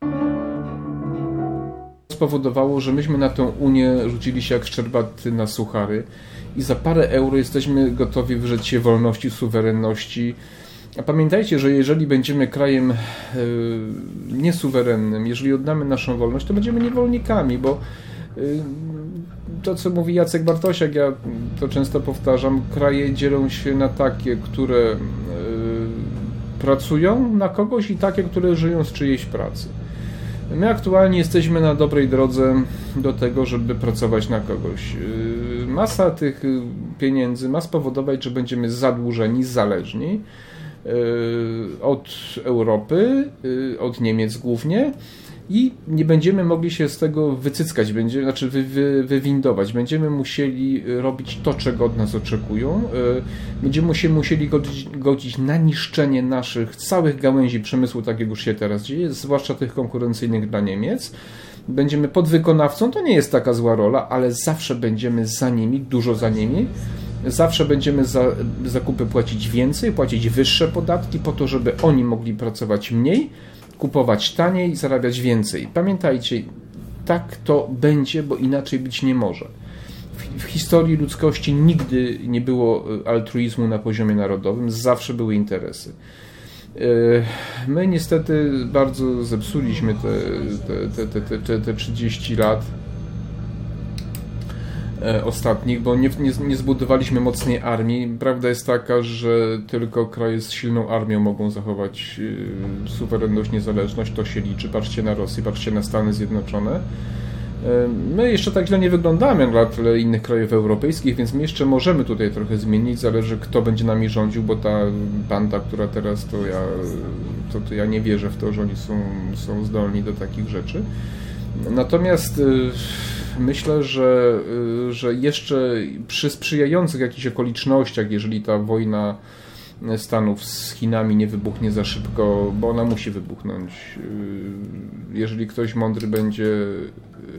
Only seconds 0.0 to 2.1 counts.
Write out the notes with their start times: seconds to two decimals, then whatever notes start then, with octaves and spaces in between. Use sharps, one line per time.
0.02 D2 D4
0.12 C#4
0.19 D2 D4
0.35 D3
0.52 D2
0.68 D2
0.85 D2
1.01 C#2 E4
1.14 E4
1.18 C#3
1.26 E4
1.35 C#2 F#4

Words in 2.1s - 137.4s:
spowodowało, że myśmy na tę Unię rzucili się jak szczerbaty na suchary i za parę euro jesteśmy gotowi wyrzec się wolności, suwerenności. A pamiętajcie, że jeżeli będziemy krajem y, niesuwerennym, jeżeli oddamy naszą wolność, to będziemy niewolnikami, bo to, co mówi Jacek Bartosiak, ja to często powtarzam, kraje dzielą się na takie, które y, pracują na kogoś i takie, które żyją z czyjejś pracy. My aktualnie jesteśmy na dobrej drodze do tego, żeby pracować na kogoś. Y, masa tych pieniędzy ma spowodować, że będziemy zadłużeni, zależni od Europy, od Niemiec głównie i nie będziemy mogli się z tego wycyckać, będzie, znaczy wy, wy, wywindować. Będziemy musieli robić to, czego od nas oczekują. E, będziemy się musieli godzić, godzić na niszczenie naszych całych gałęzi przemysłu, tak jak już się teraz dzieje, zwłaszcza tych konkurencyjnych dla Niemiec. Będziemy podwykonawcą, to nie jest taka zła rola, ale zawsze będziemy za nimi, dużo za nimi. Zawsze będziemy za zakupy płacić więcej, płacić wyższe podatki po to, żeby oni mogli pracować mniej kupować taniej, zarabiać więcej. Pamiętajcie, tak to będzie, bo inaczej być nie może. W, historii ludzkości nigdy nie było e, altruizmu na poziomie narodowym, zawsze były interesy. E, my niestety bardzo zepsuliśmy te, te, te, te, te, te 30 lat ostatnich, bo nie, nie, nie, zbudowaliśmy mocnej armii. Prawda jest taka, że tylko kraje z silną armią mogą zachować y, suwerenność, niezależność. To się liczy. Patrzcie na Rosję, patrzcie na Stany Zjednoczone. E, my jeszcze tak źle nie wyglądamy dla tyle innych krajów europejskich, więc my jeszcze możemy tutaj trochę zmienić. Zależy, kto będzie nami rządził, bo ta banda, która teraz, to ja, to, to ja nie wierzę w to, że oni są, są zdolni do takich rzeczy. Natomiast y, myślę, że, y, że jeszcze przy sprzyjających jakichś okolicznościach, jeżeli ta wojna Stanów z Chinami nie wybuchnie za szybko, bo ona musi wybuchnąć. Y, jeżeli ktoś mądry będzie,